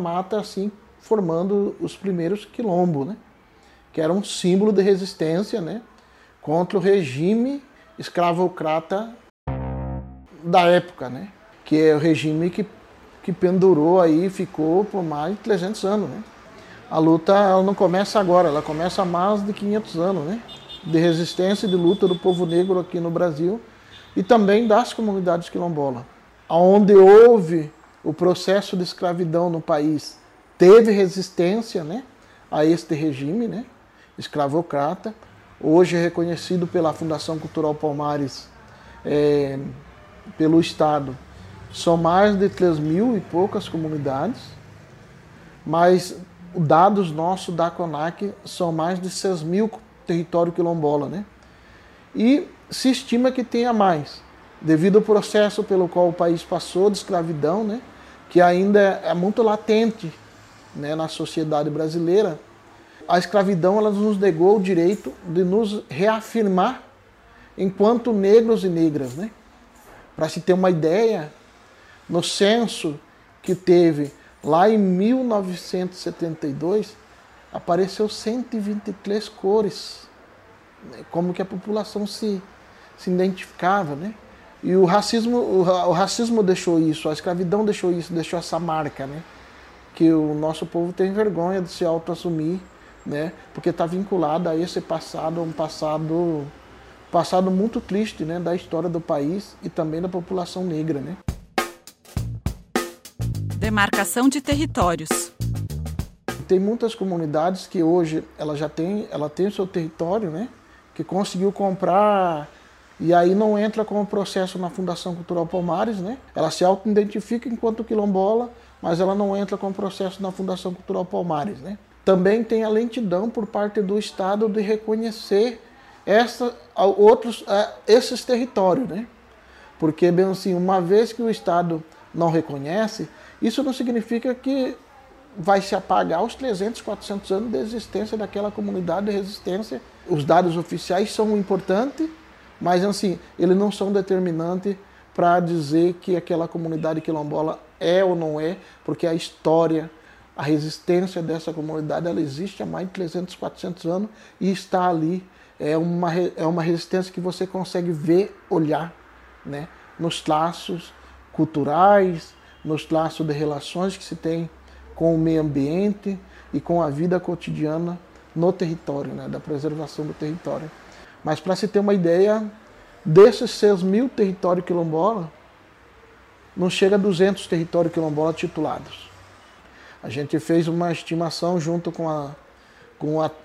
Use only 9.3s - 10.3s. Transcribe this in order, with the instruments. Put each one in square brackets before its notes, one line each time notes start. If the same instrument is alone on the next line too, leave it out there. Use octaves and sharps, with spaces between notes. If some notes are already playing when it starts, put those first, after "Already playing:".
[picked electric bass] C2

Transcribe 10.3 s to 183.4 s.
da época, né? Que é o regime que, que pendurou aí, ficou por mais de 300 anos, né? A luta ela não começa agora, ela começa há mais de 500 anos, né? De resistência e de luta do povo negro aqui no Brasil e também das comunidades quilombolas. Onde houve o processo de escravidão no país, teve resistência, né? A este regime, né? Escravocrata. Hoje é reconhecido pela Fundação Cultural Palmares é, pelo Estado. São mais de 3 mil e poucas comunidades, mas dados nossos da CONAC são mais de 6 mil território quilombola, né? E se estima que tenha mais, devido ao processo pelo qual o país passou de escravidão, né? Que ainda é muito latente né, na sociedade brasileira. A escravidão ela nos negou o direito de nos reafirmar enquanto negros e negras. Né? Para se ter uma ideia, no censo que teve lá em 1972, apareceu 123 cores, né? como que a população se, se identificava. Né? E o racismo, o, racismo deixou isso, a escravidão deixou isso, deixou essa marca, né? que o nosso povo tem vergonha de se auto-assumir, né? porque está vinculado a esse passado, um passado passado muito triste né, da história do país e também da população negra. Né? Demarcação de territórios. Tem muitas comunidades que hoje ela já tem, ela tem o seu território, né, que conseguiu comprar e aí não entra com o processo na Fundação Cultural Palmares, né? Ela se auto-identifica enquanto quilombola, mas ela não entra com o processo na Fundação Cultural Palmares, né? Também tem a lentidão por parte do Estado de reconhecer essa, outros, é, esses territórios, né? Porque, bem assim, uma vez que o Estado não reconhece, isso não significa que vai se apagar os 300, 400 anos de existência daquela comunidade de resistência. Os dados oficiais são importantes, mas assim, eles não são determinantes para dizer que aquela comunidade quilombola é ou não é, porque a história, a resistência dessa comunidade, ela existe há mais de 300, 400 anos e está ali é uma, é uma resistência que você consegue ver, olhar, né? nos traços culturais, nos traços de relações que se tem com o meio ambiente e com a vida cotidiana no território, né? da preservação do território. Mas para se ter uma ideia, desses 6 mil territórios quilombola, não chega a 200 territórios quilombola titulados. A gente fez uma estimação junto com a, com a